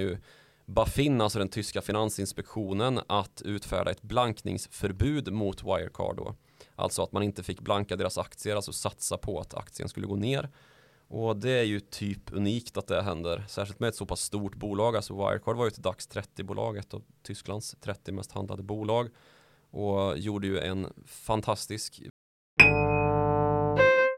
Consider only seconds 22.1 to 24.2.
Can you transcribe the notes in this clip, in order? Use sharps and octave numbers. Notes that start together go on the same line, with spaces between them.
G#1 D3 D#7
C5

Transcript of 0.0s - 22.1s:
ju Bafin, alltså den tyska finansinspektionen, att utfärda ett blankningsförbud mot Wirecard då. Alltså att man inte fick blanka deras aktier, alltså satsa på att aktien skulle gå ner. Och det är ju typ unikt att det händer, särskilt med ett så pass stort bolag. Alltså Wirecard var ju ett DAX 30-bolag, ett av Tysklands 30 mest handlade bolag. Och gjorde ju en fantastisk